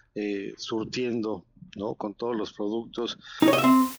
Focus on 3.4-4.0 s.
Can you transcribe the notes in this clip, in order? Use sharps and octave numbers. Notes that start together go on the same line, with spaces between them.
D#4
C#5
D#5
E5
C4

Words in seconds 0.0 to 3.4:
eh, surtiendo no con todos los productos